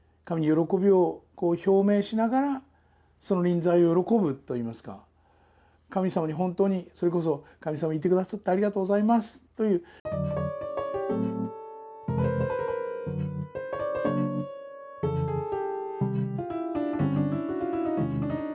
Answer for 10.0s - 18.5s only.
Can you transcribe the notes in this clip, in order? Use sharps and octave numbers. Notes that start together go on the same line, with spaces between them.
D#5
F2 D3 F#3 D5
D5
C#5
D5
C#5
G4
A2 F#3 A3 C4 A4
F2 C3 E3 G#3 A#4
B4
C5
C5
B4
A#4
B4
F#2 D3 F#3
C5
C#5
D5
C5
C#3 F#3 A#3 D4 C#5
F2 C#3 E3 A4
G#4
G4
C3 D#3 G3
F4
E4
D4
D4
G2 D3 G3 C4 C#4
D4
E4
F#4
F4
E4
D#4
E2 C3 D#3 G#3 C#4
D4
D#4
D4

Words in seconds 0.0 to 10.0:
神に喜びをこう表明しながらその臨在を喜ぶといいますか神様に本当にそれこそ神様いてくださってありがとうございますという